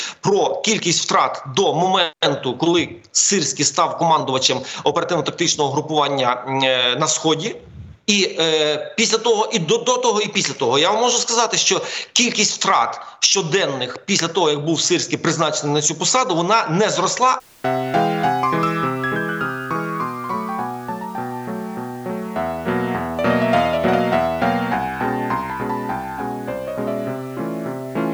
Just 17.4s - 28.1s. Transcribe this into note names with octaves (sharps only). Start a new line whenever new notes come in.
C3 E5 F#5
E3 G#3 F5 G5
C3 F#5 G#5
C6 D6
E3 G#3
D6 E6
C3
G#6
E3 G#3 G6
F#6
C3 D#6 F6
E3 G#3 C#6 D#6
B2 C6 D6
C6
F#3 A3 B5 C#6
G5
B2 F#5 G#5
F#3 A3 A5
A#5
B2 G5 A5
F#3 A3
B2
F#3 A3
E2 E5 F#5
B2 F#3 A#3
E2
D5
B2 F#3 A#3
D#5
E5
E2 D#5 F5
D#5
D5 E5
B2 F#3 A#3 F#5
D#5 F5
E2 E5 F#5
B2 F#3 A#3 F5 G5
C2 F#5 G#5
B2 G#3 C#4 G5 A5
C2 A#5 C6
A#5
A5 B5
B2 G#3 C#4
A5 B5
C2 G5 A5
B2 G#3 C#4 F#5 G#5
C2 C5 D5
C#5 D#5
B2 G#3 C#4
D5 E5
C3
E3 A3 C#4 F4
C3
E3 A3 C#4 F4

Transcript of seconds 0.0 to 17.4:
про кількість втрат до моменту, коли Сирський став командувачем оперативно-тактичного групування е, на сході. І е, після того, і до, до того, і після того, я вам можу сказати, що кількість втрат щоденних після того, як був Сирський призначений на цю посаду, вона не зросла,